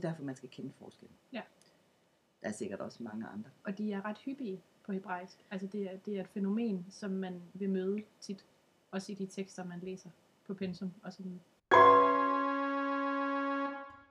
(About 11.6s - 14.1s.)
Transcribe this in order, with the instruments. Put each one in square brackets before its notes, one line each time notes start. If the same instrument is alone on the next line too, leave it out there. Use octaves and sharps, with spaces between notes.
[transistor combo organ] C#4 [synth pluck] F#4 B4 E5 [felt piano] C6 G#6